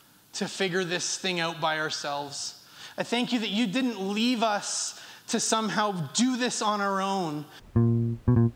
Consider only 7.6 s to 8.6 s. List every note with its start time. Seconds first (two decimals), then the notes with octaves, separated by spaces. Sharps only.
7.76 A#2
8.28 B2
8.36 A#2